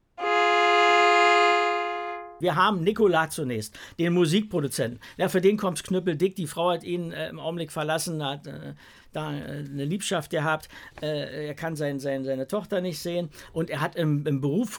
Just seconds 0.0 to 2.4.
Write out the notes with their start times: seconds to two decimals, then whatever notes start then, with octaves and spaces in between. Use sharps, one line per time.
0.22 F4 G#4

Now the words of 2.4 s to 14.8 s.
Wir haben Nicolas zunächst, den Musikproduzenten. Ja, für den kommt's knüppeldick. Die Frau hat ihn äh, im Augenblick verlassen, hat äh, da äh, eine Liebschaft gehabt. Äh, er kann sein, sein, seine Tochter nicht sehen und er hat im, im Beruf